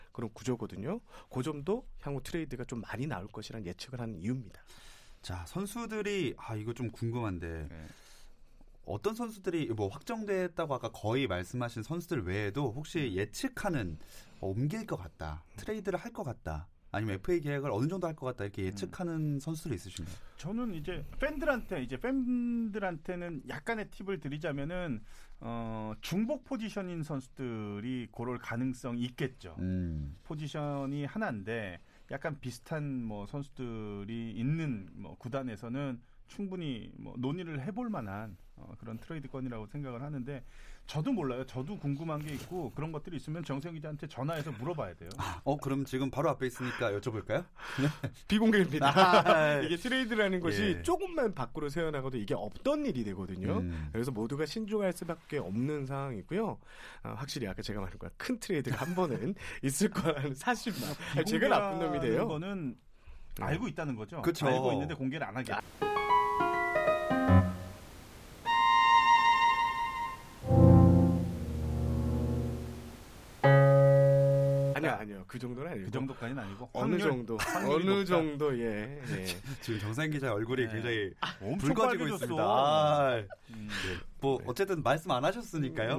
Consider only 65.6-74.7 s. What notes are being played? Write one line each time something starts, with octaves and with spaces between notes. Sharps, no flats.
G#4
C#6
B5
F4
B6
D#5
D#5
C4
F#2
A#5 C6
F#1 B1 B2 E3 F3 C4
D#2 B2
C#3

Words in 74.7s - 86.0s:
아니요, 아니요. 그 정도는 아니고. 그 정도까지는 아니고 어느 확률, 정도, 어느 높다. 정도, 예. 예. 지금 정상인 기자 얼굴이 네. 굉장히 엄청 붉어지고. 있습니다. 아, 음. 네. 뭐 어쨌든 말씀 안 하셨으니까요.